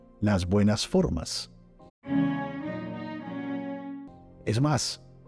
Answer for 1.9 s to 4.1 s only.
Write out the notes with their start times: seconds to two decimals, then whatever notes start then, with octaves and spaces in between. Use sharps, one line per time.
2.07 E2 C#3 E3 G#3 C#4
2.66 A#2 F#3 D#4
2.95 D#4
3.24 A#2 F#3 C#4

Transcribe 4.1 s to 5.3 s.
Es más,